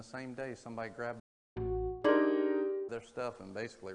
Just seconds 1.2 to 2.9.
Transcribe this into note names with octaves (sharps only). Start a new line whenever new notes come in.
A1 F#4
D4 D#4 G4 G#4 A#4 D5 C6